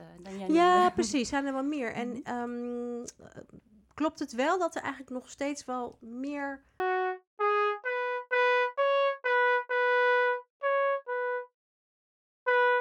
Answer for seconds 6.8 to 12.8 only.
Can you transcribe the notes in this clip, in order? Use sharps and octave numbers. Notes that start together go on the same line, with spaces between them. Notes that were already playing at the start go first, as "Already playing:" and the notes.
Already playing: F#4
G#4
B4
B4
C#5
B4
B4
C#5
B4
B4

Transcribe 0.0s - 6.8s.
Uh, dan jij ja, nu, precies. Zijn er wel meer. En um, klopt het wel dat er eigenlijk nog steeds wel meer